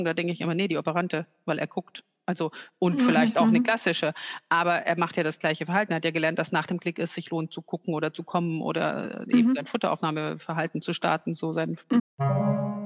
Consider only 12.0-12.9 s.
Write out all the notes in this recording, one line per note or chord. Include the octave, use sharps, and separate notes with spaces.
C#3
G3
G#3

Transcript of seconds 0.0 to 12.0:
Da denke ich immer, nee, die Operante, weil er guckt. Also und mhm. vielleicht auch eine mhm. klassische. Aber er macht ja das gleiche Verhalten. Er hat ja gelernt, dass nach dem Klick es sich lohnt zu gucken oder zu kommen oder mhm. eben sein Futteraufnahmeverhalten zu starten, so sein mhm.